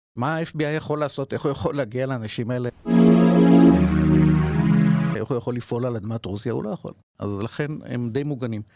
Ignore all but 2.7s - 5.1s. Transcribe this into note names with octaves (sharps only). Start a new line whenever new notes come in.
F3 A#3 C#4 E4 G#4
D#2 D#3 F#3
C#3 E3 G#3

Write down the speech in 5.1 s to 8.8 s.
איך הוא יכול לפעול על אדמת רוסיה? הוא לא יכול. אז לכן הם די מוגנים.